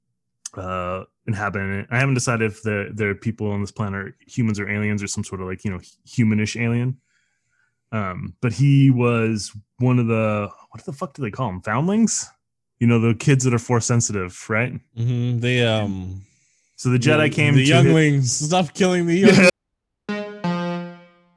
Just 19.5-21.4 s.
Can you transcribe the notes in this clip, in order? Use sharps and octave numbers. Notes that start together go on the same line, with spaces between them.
G#3
F3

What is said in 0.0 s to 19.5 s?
uh inhabitant. I haven't decided if the are people on this planet are humans or aliens or some sort of like you know humanish alien. Um, but he was one of the what the fuck do they call them? Foundlings? You know the kids that are force sensitive, right? hmm They um So the Jedi the, came the to younglings. Stop killing the younglings.